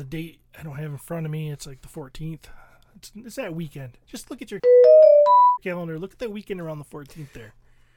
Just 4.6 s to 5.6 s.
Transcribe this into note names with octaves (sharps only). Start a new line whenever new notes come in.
B4
D#5
D5
B5